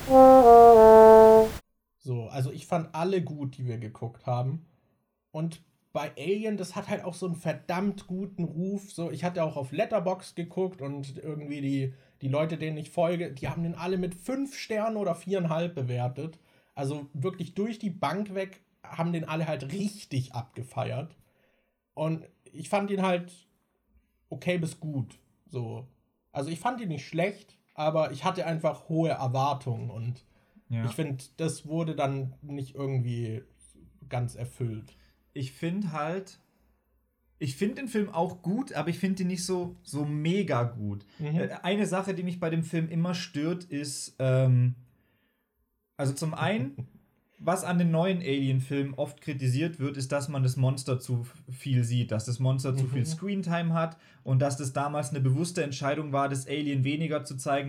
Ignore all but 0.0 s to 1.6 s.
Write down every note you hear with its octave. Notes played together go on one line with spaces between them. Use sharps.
C4
A#3
A3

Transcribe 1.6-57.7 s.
So, also ich fand alle gut, die wir geguckt haben. Und bei Alien, das hat halt auch so einen verdammt guten Ruf. So, ich hatte auch auf Letterbox geguckt und irgendwie die, die Leute, denen ich folge, die haben den alle mit fünf Sternen oder viereinhalb bewertet. Also wirklich durch die Bank weg haben den alle halt richtig abgefeiert. Und ich fand ihn halt okay bis gut. So. Also ich fand ihn nicht schlecht, aber ich hatte einfach hohe Erwartungen und ja. ich finde, das wurde dann nicht irgendwie ganz erfüllt. Ich finde halt, ich finde den Film auch gut, aber ich finde ihn nicht so, so mega gut. Mhm. Äh, eine Sache, die mich bei dem Film immer stört, ist, ähm, also zum einen was an den neuen Alien-Filmen oft kritisiert wird, ist, dass man das Monster zu viel sieht, dass das Monster mhm. zu viel mhm. Screentime hat und dass das damals eine bewusste Entscheidung war, das Alien weniger zu zeigen,